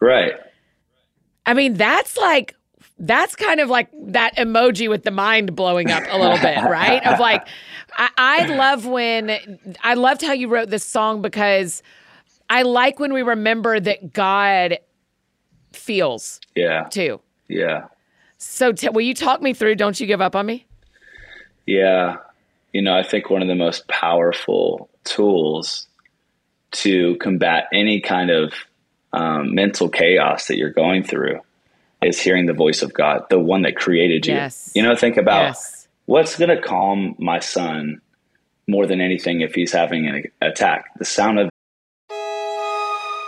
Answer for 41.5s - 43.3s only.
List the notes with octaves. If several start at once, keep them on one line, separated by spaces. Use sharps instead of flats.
G#4 E5
D#6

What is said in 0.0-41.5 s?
Right. I mean, that's like, that's kind of like that emoji with the mind blowing up a little bit, right? Of like, I, I love when, I loved how you wrote this song because I like when we remember that God feels. Yeah. Too. Yeah. So t- will you talk me through Don't You Give Up on Me? Yeah. You know, I think one of the most powerful tools to combat any kind of um, mental chaos that you're going through is hearing the voice of God, the one that created you. Yes. You know, think about yes. what's going to calm my son more than anything if he's having an attack the sound of